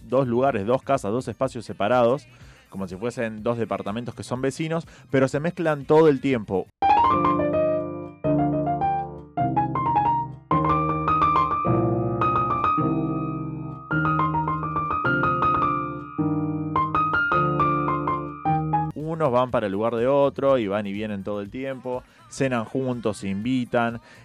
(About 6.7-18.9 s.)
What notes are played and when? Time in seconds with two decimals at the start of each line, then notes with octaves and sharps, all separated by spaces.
6.82 G5
6.89 G#5
6.97 A#5
7.04 C6
7.10 G2 D3 F3 D6
7.25 C6
7.39 D5
7.53 D#5
8.24 D2 D3 F3 D#5
8.38 F5
8.53 D#5
8.66 F5
8.81 G5
9.37 C2 C3 D#3 F5
9.57 G#5
9.75 C6
9.86 A#5
9.96 G#5
10.05 A#5
10.51 D#2 D#3 C6
10.64 C6
10.69 D6
10.89 D6
11.08 D#6
11.22 D6
11.36 C6
11.51 D6
11.65 C2 A#2 F3
12.21 D#6
12.36 D#6
12.50 D6
12.64 D#6
12.77 C2 C3 D#3
13.91 D#2 D#3 F6
14.05 D#6
14.19 C6
14.34 A#5
14.48 C6
14.63 D6
14.76 D6
14.91 D#6
15.04 D2 C3 F3 F6
15.23 D#6
15.42 D#6
15.54 D#6
15.62 D6
16.18 G2 D#3
16.76 C6
16.95 D#6
17.13 F6
17.32 D2 D3 F3 D#6
17.60 D6
17.88 C6
18.07 C6
18.45 D#3 G5
18.49 D#2
18.73 G#5